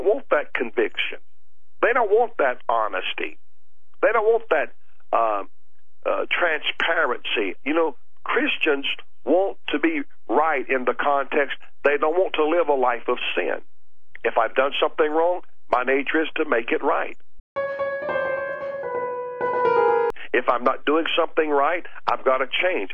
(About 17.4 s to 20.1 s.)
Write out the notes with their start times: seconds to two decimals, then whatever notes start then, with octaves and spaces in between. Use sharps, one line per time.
17.56 C#5
17.79 C#5
18.02 D5
18.09 C5
18.13 C#5
18.25 C5
18.37 C#5
18.49 D5
18.61 C#5
18.72 C#5
18.83 B4
18.95 B4
19.41 B4
19.53 B4
19.65 A#4
19.76 G#4
19.88 G#4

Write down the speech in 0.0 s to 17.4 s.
want that conviction. They don't want that honesty. They don't want that uh, uh, transparency. You know, Christians want to be right in the context. They don't want to live a life of sin. If I've done something wrong, my nature is to make it right.